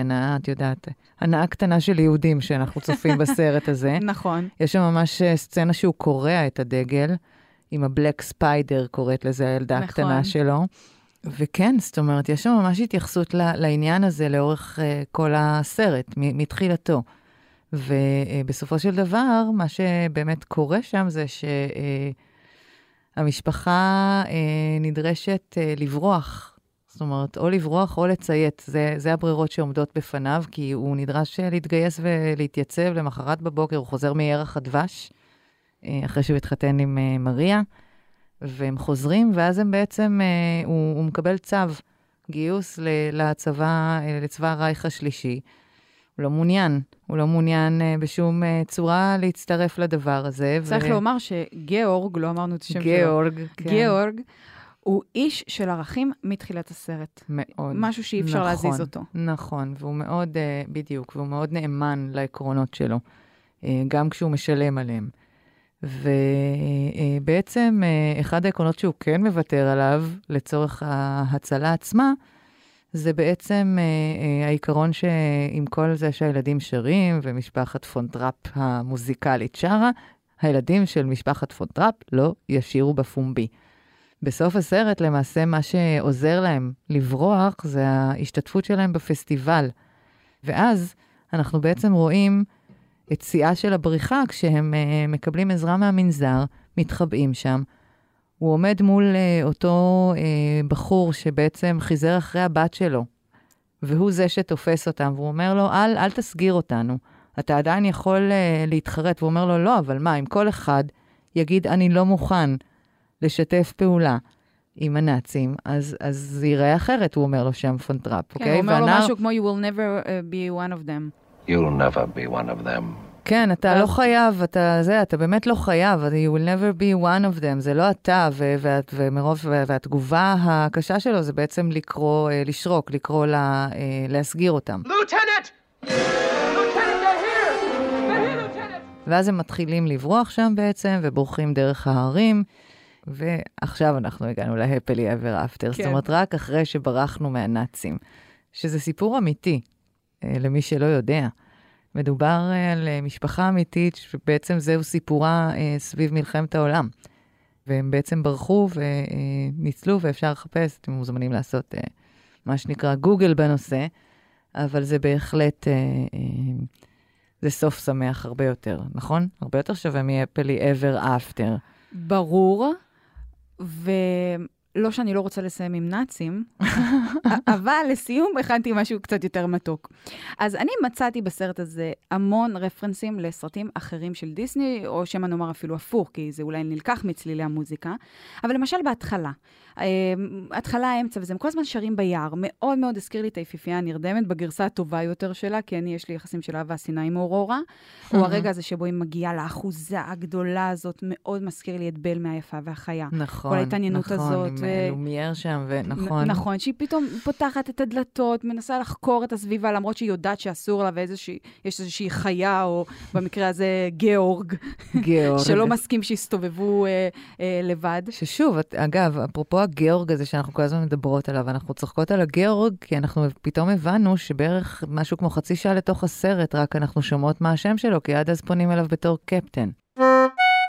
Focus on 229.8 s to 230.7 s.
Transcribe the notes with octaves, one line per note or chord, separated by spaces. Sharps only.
C4
F#5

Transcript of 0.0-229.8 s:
הנאה, את יודעת, הנאה קטנה של יהודים שאנחנו צופים בסרט הזה. נכון. יש שם ממש אה, סצנה שהוא קורע את הדגל, עם הבלק ספיידר, קוראת לזה הילדה נכון. הקטנה שלו. וכן, זאת אומרת, יש שם ממש התייחסות לעניין הזה לאורך uh, כל הסרט, מתחילתו. ובסופו של דבר, מה שבאמת קורה שם זה שהמשפחה uh, uh, נדרשת לברוח. זאת אומרת, או לברוח או לציית, זה, זה הברירות שעומדות בפניו, כי הוא נדרש אה, להתגייס ולהתייצב למחרת בבוקר, הוא חוזר מירח הדבש, אה, אחרי שהוא התחתן עם אה, מריה, והם חוזרים, ואז הם בעצם, הוא, הוא מקבל צו גיוס לצבא, לצבא הרייך השלישי. הוא לא מעוניין, הוא לא מעוניין בשום צורה להצטרף לדבר הזה. צריך ו... לומר שגיאורג, לא אמרנו את השם שלו. גיאורג, כן. גיאורג, הוא איש של ערכים מתחילת הסרט. מאוד. משהו שאי אפשר נכון, להזיז אותו. נכון, והוא מאוד, uh, בדיוק, והוא מאוד נאמן לעקרונות שלו, uh, גם כשהוא משלם עליהם. ובעצם uh, אחד העקרונות שהוא כן מוותר עליו, לצורך ההצלה עצמה, זה בעצם uh, uh, העיקרון שעם כל זה שהילדים שרים, ומשפחת פונטראפ המוזיקלית שרה, הילדים של משפחת פונטראפ לא ישירו בפומבי. בסוף הסרט, למעשה, מה שעוזר להם לברוח זה ההשתתפות שלהם בפסטיבל. ואז אנחנו בעצם רואים את שיאה של הבריחה כשהם uh, מקבלים עזרה מהמנזר, מתחבאים שם. הוא עומד מול uh, אותו uh, בחור שבעצם חיזר אחרי הבת שלו, והוא זה שתופס אותם, והוא אומר לו, אל, אל תסגיר אותנו, אתה עדיין יכול uh, להתחרט. והוא אומר לו, לא, אבל מה, אם כל אחד יגיד, אני לא מוכן, לשתף פעולה עם הנאצים, אז, אז זה ייראה אחרת, הוא אומר לו שם פונטראפ, כן, אוקיי? הוא אומר והנער... לו משהו כמו You will never uh, be one of them. You'll never be one of them. כן, אתה לא חייב, אתה זה, אתה באמת לא חייב, you will never be one of them, זה לא אתה, ו- ואת, ומרוב, והתגובה הקשה שלו זה בעצם לקרוא, אה, לשרוק, לקרוא לה, אה, להסגיר אותם. לוטנט! ואז הם מתחילים לברוח שם בעצם, ובורחים דרך ההרים. ועכשיו אנחנו הגענו להפלי אבר אפטר, זאת אומרת, רק אחרי שברחנו מהנאצים, שזה סיפור אמיתי, למי שלא יודע. מדובר אה, על אה, משפחה אמיתית, שבעצם זהו סיפורה סביב מלחמת העולם. והם בעצם ברחו וניצלו, ואפשר לחפש, אתם מוזמנים לעשות מה שנקרא גוגל בנושא, אבל זה בהחלט, זה סוף שמח הרבה יותר, נכון? הרבה יותר שווה מ-happily ever after. ברור, ולא שאני לא רוצה לסיים עם נאצים, אבל לסיום הכנתי משהו קצת יותר מתוק. אז אני מצאתי בסרט הזה המון רפרנסים לסרטים אחרים של דיסני, או שמא נאמר אפילו הפוך, כי זה אולי נלקח מצלילי המוזיקה. אבל למשל בהתחלה, אה, התחלה, האמצע, וזה, הם כל הזמן שרים ביער. מאוד מאוד הזכיר לי את היפיפייה הנרדמת בגרסה הטובה יותר שלה, כי אני, יש לי יחסים של אהבה סיני עם אורורה. או הרגע הזה שבו היא מגיעה לאחוזה הגדולה הזאת, מאוד מזכיר לי את בל מהיפה והחיה. נכון, כל ההתעניינות נכון, הזאת. לומייר שם, ונכון. נכון, שהיא פתאום פותחת את הדלתות, מנסה לחקור את הסביבה, למרות שהיא יודעת שאסור לה ואיזושהי, יש איזושהי חיה, או במקרה הזה גיאורג. גיאורג. שלא מסכים שיסתובבו אה, אה, לבד. ששוב, אגב, אפרופו הגיאורג הזה שאנחנו כל הזמן מדברות עליו, אנחנו צוחקות על הגיאורג, כי אנחנו פתאום הבנו שבערך משהו כמו חצי שעה לתוך הסרט, רק אנחנו שומעות מה השם שלו, כי עד אז פונים אליו בתור קפטן.